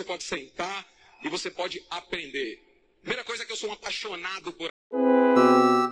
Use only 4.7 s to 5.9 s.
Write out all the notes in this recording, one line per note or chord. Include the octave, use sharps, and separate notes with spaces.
C4 E4 G#4 B4
B2 G4 E6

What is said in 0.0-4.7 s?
pode sentar e você pode aprender. Primeira coisa é que eu sou um apaixonado por